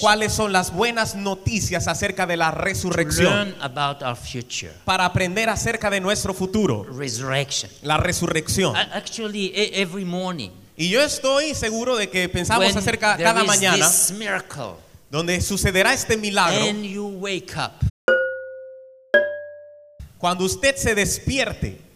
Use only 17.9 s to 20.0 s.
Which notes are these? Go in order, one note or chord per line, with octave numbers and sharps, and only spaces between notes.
C5
D5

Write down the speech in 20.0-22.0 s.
Cuando usted se despierte,